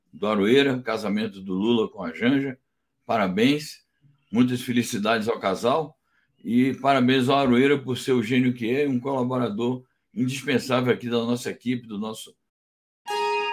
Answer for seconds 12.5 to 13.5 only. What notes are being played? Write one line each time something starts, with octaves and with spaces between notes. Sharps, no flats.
G#4 G#5 A#5 D#6